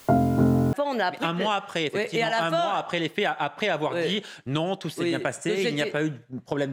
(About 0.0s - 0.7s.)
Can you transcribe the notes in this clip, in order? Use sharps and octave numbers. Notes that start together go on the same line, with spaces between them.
F1 F5
F1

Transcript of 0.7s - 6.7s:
fin, on a appris. Un que- mois après, effectivement, et à la un fin- mois après les faits, après avoir dit non, tout s'est Oui, bien passé, il n'y a pas eu de problème